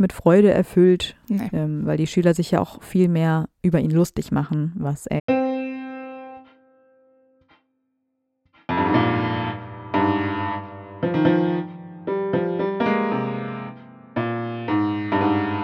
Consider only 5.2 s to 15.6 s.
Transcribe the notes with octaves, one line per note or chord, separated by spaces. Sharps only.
C4
F2
G2
G#2
A#2
G2
G#2
F3
D#3
F3
G3
F3
G3
A#3
G#3
C3
A#2
G#2
G2
G#2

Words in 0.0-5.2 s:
mit Freude erfüllt, Nee. ähm, weil die Schüler sich ja auch viel mehr über ihn lustig machen, was er